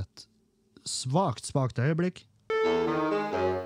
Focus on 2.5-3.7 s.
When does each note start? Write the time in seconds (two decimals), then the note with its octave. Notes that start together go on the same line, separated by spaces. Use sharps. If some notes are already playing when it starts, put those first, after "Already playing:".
Already playing: A4
2.64 E2
2.86 D#3
3.09 G#3
3.32 F#2